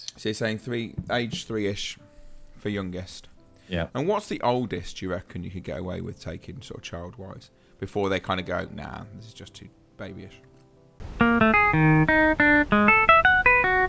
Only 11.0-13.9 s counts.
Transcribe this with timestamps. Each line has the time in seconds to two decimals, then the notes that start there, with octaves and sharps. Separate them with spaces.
11.21 A#3
11.41 A3
11.54 G#4
11.73 D#3
12.09 D#4
12.40 D4
12.72 G#3
12.88 A4
13.09 E5
13.25 F#5
13.46 B4
13.64 F#4